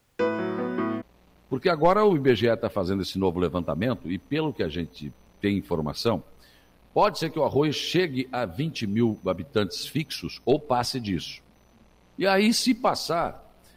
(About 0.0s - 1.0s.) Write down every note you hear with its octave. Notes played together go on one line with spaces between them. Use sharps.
A2 B4
F#3
B3
A2